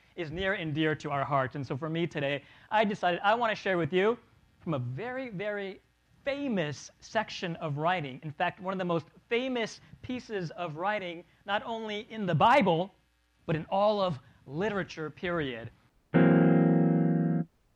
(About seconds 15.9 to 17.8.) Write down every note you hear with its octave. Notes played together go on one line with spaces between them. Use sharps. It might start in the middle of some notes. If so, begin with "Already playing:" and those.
E3 F#3 A#3 C4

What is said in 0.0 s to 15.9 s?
is near and dear to our hearts. And so for me today, I decided I want to share with you from a very, very famous section of writing. In fact, one of the most famous pieces of writing, not only in the Bible, but in all of literature, period.